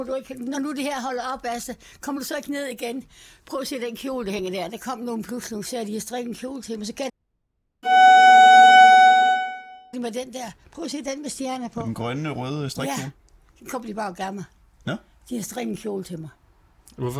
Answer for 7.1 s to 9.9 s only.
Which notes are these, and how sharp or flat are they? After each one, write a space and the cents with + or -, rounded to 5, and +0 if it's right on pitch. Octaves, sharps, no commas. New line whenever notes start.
F#5 +20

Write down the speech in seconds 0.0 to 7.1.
du ikke, når nu det her holder op, altså, kommer du så ikke ned igen? Prøv at se den kjole, der hænger der. Der kom nogen pludselig, nogle sagde, de har strikket en kjole til mig, så gav